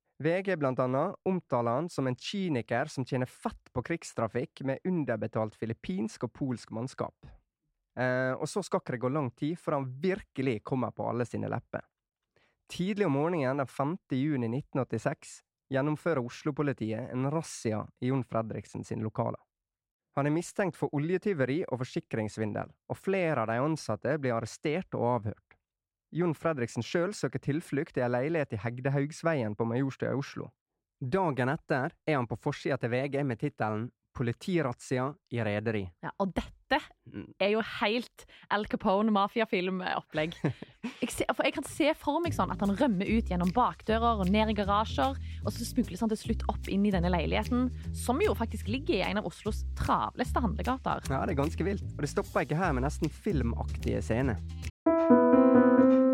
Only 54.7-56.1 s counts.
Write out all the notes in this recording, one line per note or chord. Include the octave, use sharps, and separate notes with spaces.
E4
B3
C4
B3
C4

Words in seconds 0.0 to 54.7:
VG blant annet omtaler han som en kyniker som tjener fett på krigstrafikk med underbetalt filippinsk og polsk mannskap. Eh, og så skal ikke det gå lang tid før han virkelig kommer på alle sine lepper. Tidlig om morgenen den 5. juni 1986 gjennomfører Oslo-politiet en razzia i Jon Fredriksen sine lokaler. Han er mistenkt for oljetyveri og forsikringssvindel, og flere av de ansatte blir arrestert og avhørt. Jon Fredriksen sjøl søker tilflukt i ei leilighet i Hegdehaugsveien på Majorstua i Oslo. Dagen etter er han på forsida til VG med tittelen Politiradzia i rederi. Ja, og dette er jo helt Al Capone mafiafilmopplegg. Jeg, jeg kan se for meg sånn at han rømmer ut gjennom bakdører og ned i garasjer, og så smugles han til slutt opp inn i denne leiligheten, som jo faktisk ligger i en av Oslos travleste handlegater. Ja, det er ganske vilt. Og det stopper ikke her med nesten filmaktige scener.